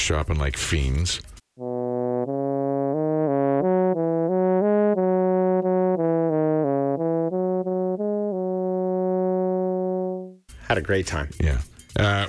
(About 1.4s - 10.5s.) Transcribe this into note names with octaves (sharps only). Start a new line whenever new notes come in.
B2
C#3
D#3
C#3
F#3
E3
F#3
G#3
F#3
F#3
E3
D#3
C#3
E3
F#3
F#3
G#3
F#3